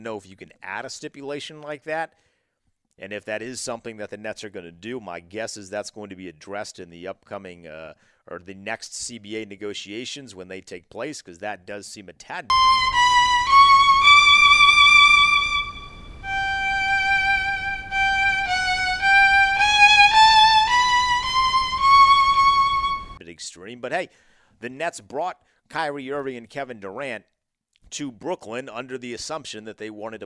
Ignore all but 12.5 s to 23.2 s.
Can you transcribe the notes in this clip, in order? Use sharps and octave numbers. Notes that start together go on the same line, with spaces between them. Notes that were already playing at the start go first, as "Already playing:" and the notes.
Already playing: C6
B5
C#6
D6
G5
G5
F#5
G5
G#5
A5
B5
C6
C#6
C#6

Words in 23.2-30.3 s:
bit extreme. But hey, the Nets brought Kyrie Irving and Kevin Durant to Brooklyn under the assumption that they wanted to